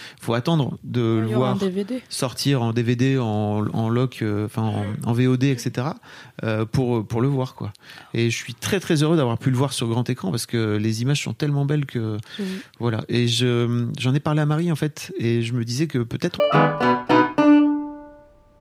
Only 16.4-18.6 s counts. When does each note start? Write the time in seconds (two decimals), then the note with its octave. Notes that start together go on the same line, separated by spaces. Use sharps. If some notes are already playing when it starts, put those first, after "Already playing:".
Already playing: D5
16.52 F2 D#3 G#3 B3
16.80 B2 B3
17.09 B2 B3 D#4
17.38 D4